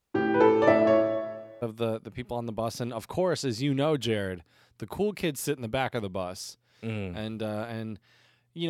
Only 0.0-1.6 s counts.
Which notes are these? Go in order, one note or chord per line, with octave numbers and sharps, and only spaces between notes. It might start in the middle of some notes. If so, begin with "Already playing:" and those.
A2 G4
B4
A2 A4
D5
A2 E5
C#5